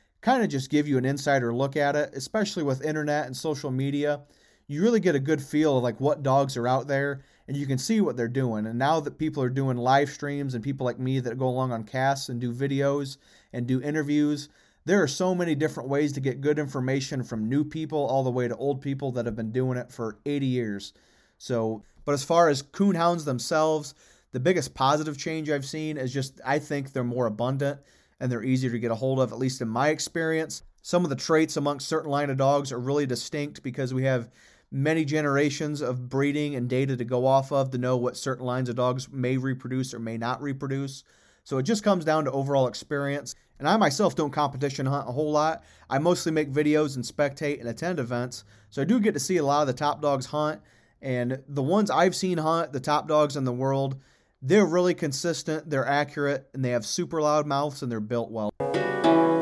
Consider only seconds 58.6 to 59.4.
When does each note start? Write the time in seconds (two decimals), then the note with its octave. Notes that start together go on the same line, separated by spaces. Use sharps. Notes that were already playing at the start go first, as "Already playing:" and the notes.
Already playing: C#3 B3
58.74 G3 F#4
59.04 E3 C#4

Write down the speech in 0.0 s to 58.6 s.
kind of just give you an insider look at it, especially with internet and social media. You really get a good feel of like what dogs are out there and you can see what they're doing. And now that people are doing live streams and people like me that go along on casts and do videos and do interviews, there are so many different ways to get good information from new people all the way to old people that have been doing it for 80 years. So, but as far as coonhounds themselves, the biggest positive change I've seen is just I think they're more abundant and they're easier to get a hold of, at least in my experience. Some of the traits amongst certain line of dogs are really distinct because we have many generations of breeding and data to go off of to know what certain lines of dogs may reproduce or may not reproduce. So it just comes down to overall experience. And I myself don't competition hunt a whole lot. I mostly make videos and spectate and attend events. So I do get to see a lot of the top dogs hunt. And the ones I've seen hunt, the top dogs in the world, they're really consistent, they're accurate, and they have super loud mouths and they're built well.